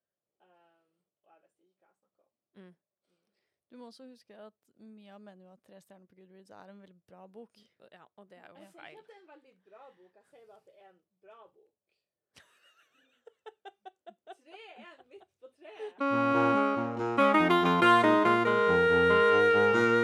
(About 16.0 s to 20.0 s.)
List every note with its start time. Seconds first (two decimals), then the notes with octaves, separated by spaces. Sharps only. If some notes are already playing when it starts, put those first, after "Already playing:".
Already playing: C#4
16.12 A#2
16.33 A#2
16.54 G#3
16.76 A#2
16.97 A#2
17.18 G#3 C#4
17.35 F2 D#4
17.50 F4
17.61 F2 F4
17.82 A#2 F4
18.03 G#3 D#4
18.25 A#2 F4
18.45 G#3 A#4
18.67 F2
18.89 F2
19.10 G#3
19.31 G#2
19.52 G#2
19.74 A#2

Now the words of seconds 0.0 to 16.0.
Um, og jeg visste ikke hva jeg snakka om. Mm. Mm. Du må også huske at Mia mener jo at Tre stjerner på Goodreads er en veldig bra bok. Ja, og det er jo Jeg sier ikke at det er en veldig bra bok, jeg sier bare at det er en bra bok. Tre er midt på treet.